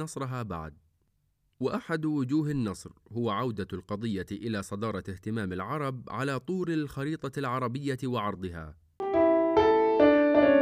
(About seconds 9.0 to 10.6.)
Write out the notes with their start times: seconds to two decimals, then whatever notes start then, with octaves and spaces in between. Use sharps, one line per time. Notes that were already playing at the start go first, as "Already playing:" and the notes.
Already playing: G4
9.13 E4
9.57 A4
10.00 D4
10.35 D4
10.42 C#4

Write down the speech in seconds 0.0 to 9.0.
نصرها بعد. وأحد وجوه النصر هو عودة القضية إلى صدارة اهتمام العرب على طول الخريطة العربية وعرضها.